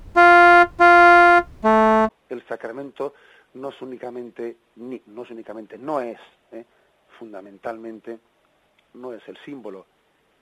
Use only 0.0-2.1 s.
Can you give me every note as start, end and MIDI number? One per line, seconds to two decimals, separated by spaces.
0.16 0.62 65
0.80 1.38 65
1.64 2.05 57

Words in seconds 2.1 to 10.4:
el sacramento no es únicamente, no es únicamente, no es ¿eh? fundamentalmente, no es el símbolo,